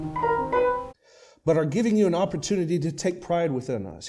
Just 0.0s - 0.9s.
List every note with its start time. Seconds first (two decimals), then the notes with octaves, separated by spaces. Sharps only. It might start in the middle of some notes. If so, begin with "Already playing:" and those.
Already playing: D#3
0.16 B5
0.22 A#4 A#5
0.37 C4
0.52 B4 B5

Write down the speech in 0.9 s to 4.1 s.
but are giving you an opportunity to take pride within us.